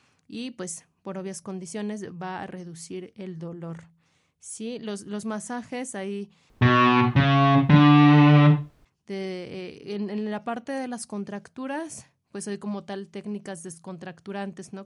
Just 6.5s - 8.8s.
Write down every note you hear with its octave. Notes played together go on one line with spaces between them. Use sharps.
B2
C#3
D3